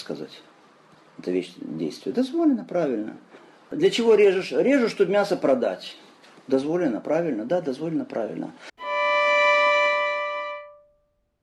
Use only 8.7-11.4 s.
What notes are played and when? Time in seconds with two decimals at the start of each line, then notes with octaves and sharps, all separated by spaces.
8.84 D5 B5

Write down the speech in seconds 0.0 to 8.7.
сказать. Это вещь действие. Дозволено, правильно. Для чего режешь? Режу, чтобы мясо продать. Дозволено, правильно? Да, дозволено, правильно.